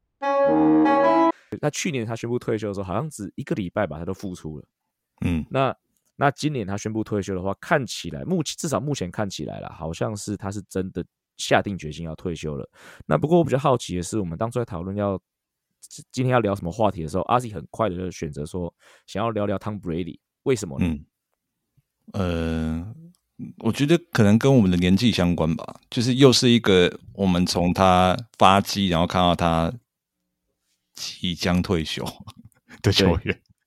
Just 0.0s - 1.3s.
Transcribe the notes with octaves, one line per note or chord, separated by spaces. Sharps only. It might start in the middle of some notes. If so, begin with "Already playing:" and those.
C#4
D#2
C#4
E4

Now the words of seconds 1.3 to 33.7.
他去年他宣布退休的时候，好像只一个礼拜吧，他都复出了。嗯，那那今年他宣布退休的话，看起来目前至少目前看起来了，好像是他是真的下定决心要退休了。那不过我比较好奇的是，我们当初在讨论要 今天要聊什么话题的时候，阿 Z 很快的就选择说 想要聊聊 Tom Brady，为什么呢？呃，我觉得可能跟我们的年纪相关吧，就是又是一个我们从他发迹，然后看到他即将退休的球员，